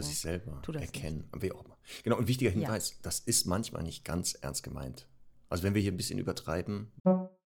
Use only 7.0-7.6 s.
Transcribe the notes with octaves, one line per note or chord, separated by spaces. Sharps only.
F#3